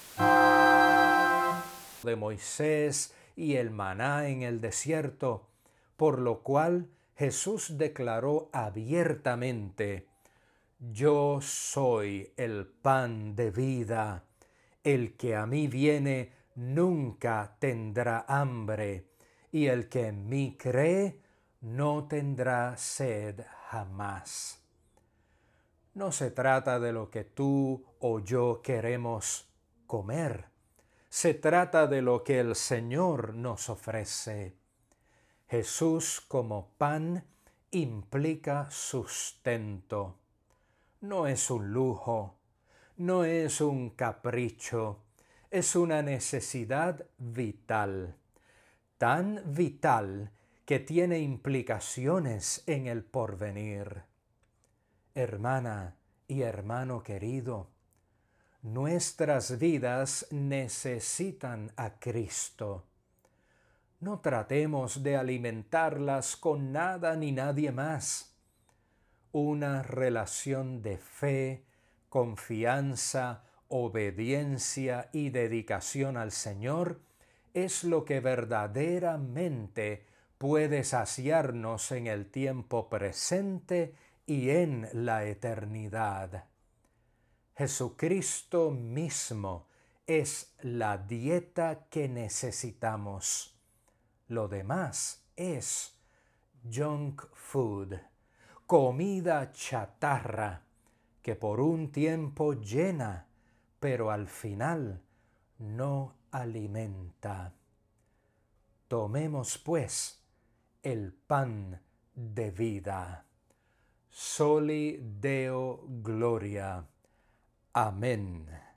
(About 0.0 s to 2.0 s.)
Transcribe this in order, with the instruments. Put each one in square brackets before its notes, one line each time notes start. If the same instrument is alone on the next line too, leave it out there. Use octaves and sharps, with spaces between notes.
[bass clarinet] G#2 [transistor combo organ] F3 C5 E5 [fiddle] G5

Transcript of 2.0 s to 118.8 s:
de Moisés y el maná en el desierto, por lo cual Jesús declaró abiertamente, Yo soy el pan de vida, el que a mí viene nunca tendrá hambre y el que en mí cree no tendrá sed jamás. No se trata de lo que tú o yo queremos comer, se trata de lo que el Señor nos ofrece. Jesús como pan implica sustento. No es un lujo, no es un capricho, es una necesidad vital tan vital que tiene implicaciones en el porvenir. Hermana y hermano querido, nuestras vidas necesitan a Cristo. No tratemos de alimentarlas con nada ni nadie más. Una relación de fe, confianza, obediencia y dedicación al Señor es lo que verdaderamente puede saciarnos en el tiempo presente y en la eternidad. Jesucristo mismo es la dieta que necesitamos. Lo demás es junk food, comida chatarra, que por un tiempo llena, pero al final no alimenta. Tomemos pues el pan de vida. Soli Deo Gloria. Amen.